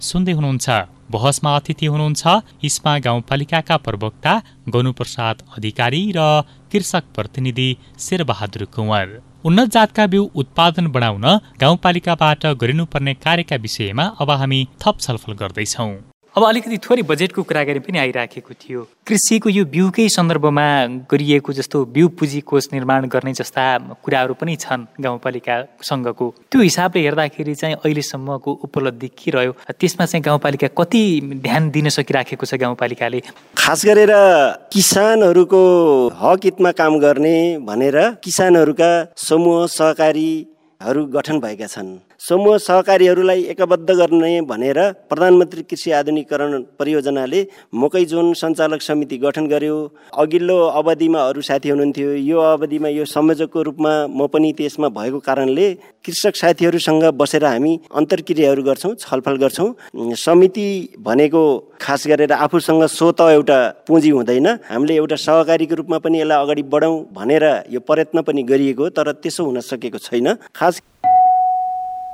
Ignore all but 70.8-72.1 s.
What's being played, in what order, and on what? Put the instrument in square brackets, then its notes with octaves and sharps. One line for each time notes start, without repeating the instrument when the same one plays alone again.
[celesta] F#5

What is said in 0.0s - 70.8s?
सुन्दै हुनुहुन्छ। बहसमा अतिथि हुनुहुन्छ इस्मा गाउँपालिकाका प्रवक्ता गनुप्रसाद अधिकारी र कृषक प्रतिनिधि शेरबहादुर कुँवर। उन्नत जातका बिउ उत्पादन बढाउन गाउँपालिकाबाट गरिनुपर्ने कार्यका विषयमा अब हामी थप छलफल गर्दैछौँ। अब अलिकति थोरै बजेटको कुरा गरे पनि आइराखेको थियो। कृषिको यो बिउकै सन्दर्भमा गरिएको जस्तो बिउ पुँजी कोष निर्माण गर्ने जस्ता कुराहरू पनि छन् गाउँपालिकासँगको। त्यो हिसाबले हेर्दाखेरि चाहिँ अहिलेसम्मको उपलब्धि के रह्यो? त्यसमा चाहिँ गाउँपालिका कति ध्यान दिन सकिराखेको छ गाउँपालिकाले? खास गरेर किसानहरूको हक हितमा काम गर्ने भनेर किसानहरूका समूह सहकारीहरू गठन भएका छन्। समूह सहकारीहरूलाई एकबद्ध गर्ने भनेर प्रधानमन्त्री कृषि आधुनिकरण परियोजनाले मकै जोन सञ्चालक समिति गठन गर्यो। अघिल्लो अवधिमा अरू साथी हुनुहुन्थ्यो। यो अवधिमा यो संयोजकको रूपमा म पनि त्यसमा भएको कारणले कृषक साथीहरूसँग बसेर हामी अन्तर्क्रियाहरू गर्छौँ छलफल गर्छौँ। समिति भनेको खास गरेर आफूसँग स्वत एउटा पुँजी हुँदैन। हामीले एउटा सहकारीको रूपमा पनि यसलाई अगाडि बढाउँ भनेर यो प्रयत्न पनि गरिएको तर त्यसो हुन सकेको छैन। खास